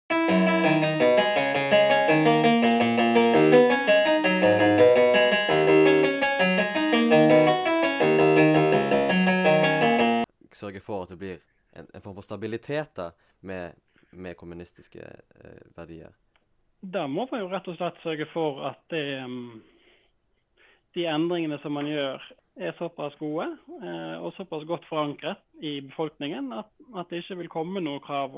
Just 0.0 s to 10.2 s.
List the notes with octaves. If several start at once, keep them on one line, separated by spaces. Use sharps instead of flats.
E4
F#2
E4
D#3
D#4
B2
G#3
C#3
C#3
G#3
C#4
D#3
A#3
A#3
A#2
A#2
A#2
A#3
D#2
B3
C#4
G#3
D#4
F#3
G#2
G#2
B2
B2
G#3
G#3
D#2
D#2
C#4
C#4
C#4
F#3
G#3
D#4
A#3
D#3
B2
F#4
E4
C#4
D#2
D#2
D#3
D#2
C#2
C#2
F#3
F#3
D#3
C#4
A#2
A#2